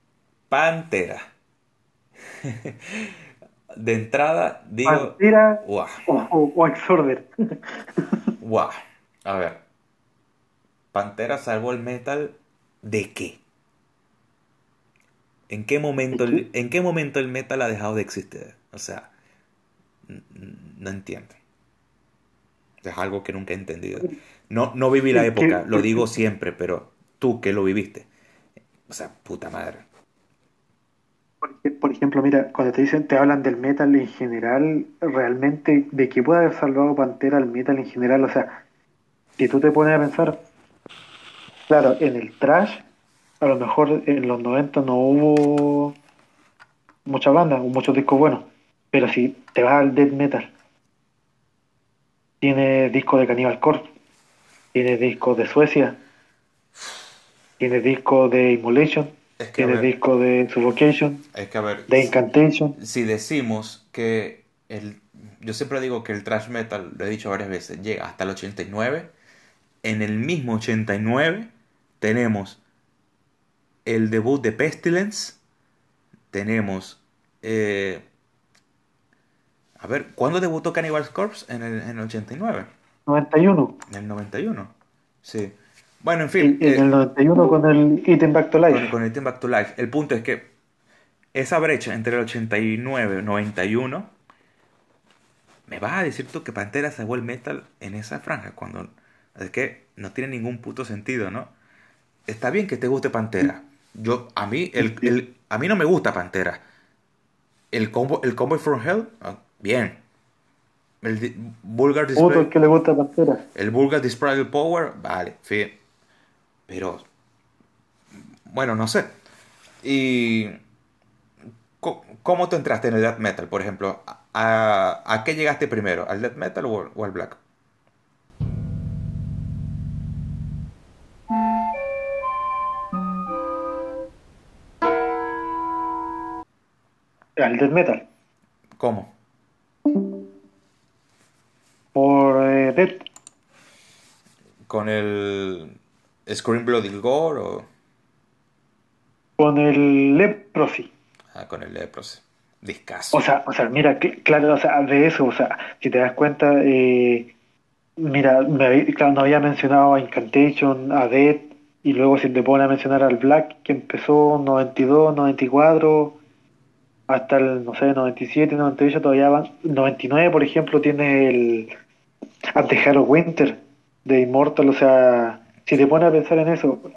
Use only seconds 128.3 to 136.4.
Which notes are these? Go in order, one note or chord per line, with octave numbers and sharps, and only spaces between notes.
D1 G#1 F2 C3
A3 F5 A5
C#5 D5 G5 D7
C6
F#3 D#6
D4 E4 C5 G5
E4 A#4 F#5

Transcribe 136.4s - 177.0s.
Al death metal. ¿Cómo? Por eh, death. ¿Con el Scream Bloody Gore o...? Con el Leprosy. Ah, con el Leprosy. Discaso. O sea, o sea, mira, claro, o sea, de eso, o sea, si te das cuenta, eh, mira, me, claro, no había mencionado a Incantation, a Dead, y luego si te pones a mencionar al Black, que empezó 92, 94, hasta el, no sé, 97, 98, todavía van, 99, por ejemplo, tiene el Antejaro Winter de Immortal, o sea, si te pones a pensar en eso,